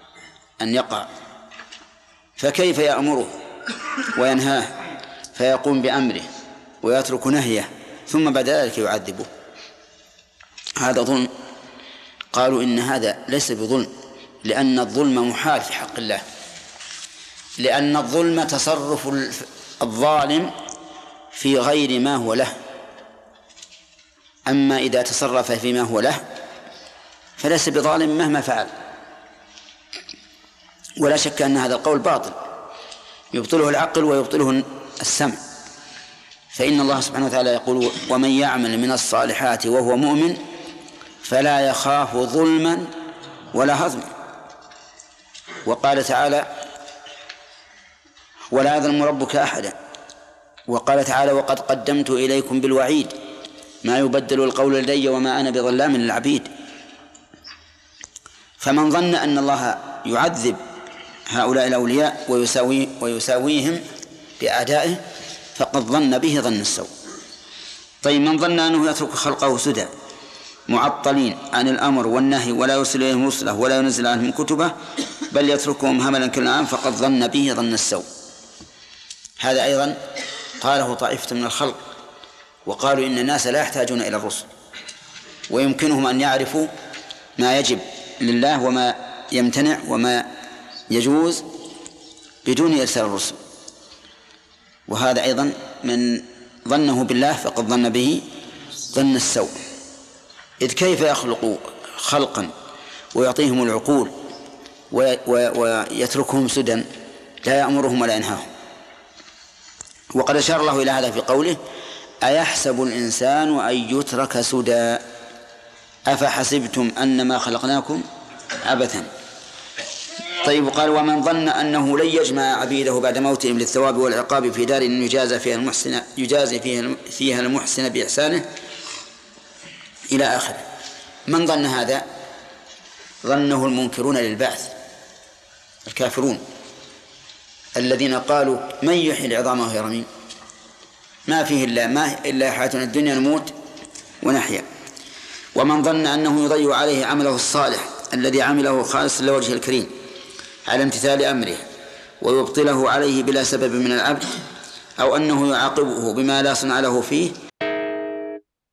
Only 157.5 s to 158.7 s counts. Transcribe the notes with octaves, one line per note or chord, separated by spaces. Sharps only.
D#4 G#4 A#4 E5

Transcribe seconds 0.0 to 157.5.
أن يقع. فكيف يأمره وينهاه؟ فيقوم بأمره ويترك نهيه ثم بعد ذلك يعذبه. هذا ظلم. قالوا إن هذا ليس بظلم لأن الظلم محال في حق الله. لأن الظلم تصرف الظالم في غير ما هو له. أما إذا تصرف فيما هو له فليس بظالم مهما فعل. ولا شك أن هذا القول باطل. يبطله العقل ويبطله السمع. فإن الله سبحانه وتعالى يقول ومن يعمل من الصالحات وهو مؤمن فلا يخاف ظلما ولا هضما. وقال تعالى ولا يظلم ربك أحدا. وقال تعالى وقد قدمت إليكم بالوعيد. ما يبدل القول لدي وما أنا بظلام للعبيد. فمن ظن أن الله يعذب هؤلاء الأولياء ويساوي ويساويهم بأعدائه فقد ظن به ظن السوء. طيب من ظن أنه يترك خلقه سدى معطلين عن الأمر والنهي ولا يرسل إليهم رسله ولا ينزل عنهم كتبه بل يتركهم هملا كالأنعام فقد ظن به ظن السوء. هذا أيضا قاله طائفة من الخلق وقالوا إن الناس لا يحتاجون إلى الرسل ويمكنهم أن يعرفوا ما يجب لله وما يمتنع وما يجوز بدون إرسال الرسل. وهذا أيضا من ظنه بالله فقد ظن به ظن السوء. إذ كيف يخلق خلقا ويعطيهم العقول ويتركهم سدى لا يأمرهم ولا ينهاهم؟ وقد أشار الله إلى هذا في قوله أيحسب الإنسان أن يترك سدى؟ طيب قال ومن ظن أنه لن يجمع عبيده بعد موتهم للثواب والعقاب في دار يجازى فيها المحسن يجازي فيها فيها المحسن بإحسانه إلى آخره. من ظن هذا؟ ظنه المنكرون للبعث الكافرون الذين قالوا من يحيي العظام وهي رميم؟ ما فيه إلا ما إلا حياتنا الدنيا نموت ونحيا. ومن ظن أنه يضيع عليه عمله الصالح الذي عمله خالصا لوجه الكريم. على امتثال أمره ويبطله عليه بلا سبب من العبد أو أنه يعاقبه بما لا صنع له فيه